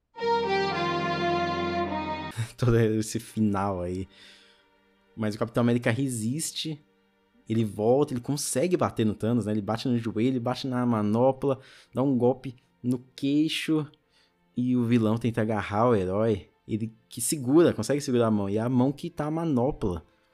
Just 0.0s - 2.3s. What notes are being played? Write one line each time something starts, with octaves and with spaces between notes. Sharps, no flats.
F2 D#3 G3 A#4
G4
F4
D#4